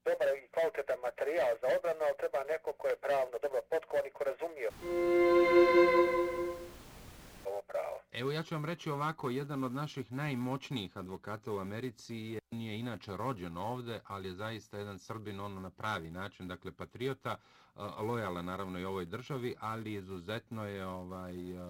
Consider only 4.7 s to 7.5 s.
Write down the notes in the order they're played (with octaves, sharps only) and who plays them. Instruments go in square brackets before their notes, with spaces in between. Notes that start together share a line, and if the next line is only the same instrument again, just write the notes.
[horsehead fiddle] F4 C5